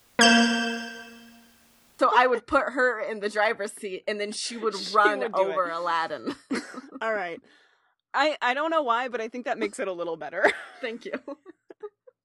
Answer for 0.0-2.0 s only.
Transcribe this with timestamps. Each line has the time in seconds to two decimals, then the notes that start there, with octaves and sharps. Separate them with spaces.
0.19 A#3 G6 E7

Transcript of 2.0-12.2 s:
so I would put her in the driver's seat and then she would She run would over it. Aladdin. All right. I I don't know why, but I think that makes it a little better. Thank you.